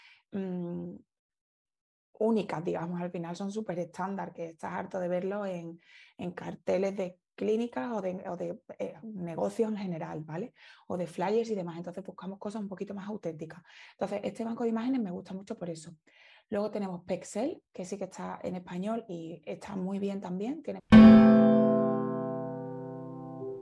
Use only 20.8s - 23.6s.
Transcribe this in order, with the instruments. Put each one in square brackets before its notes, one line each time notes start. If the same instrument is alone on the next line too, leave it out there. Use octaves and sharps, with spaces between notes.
[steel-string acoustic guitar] C3 E3 G4 [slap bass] A3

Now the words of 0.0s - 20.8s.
mm, únicas, digamos, al final son súper estándar, que estás harto de verlo en, en carteles de clínicas o de, eh, negocios en general, ¿vale? O de flyers y demás. Entonces buscamos cosas un poquito más auténticas. Entonces, este banco de imágenes me gusta mucho por eso. Luego tenemos Pexel, que sí que está en español y está muy bien también, tiene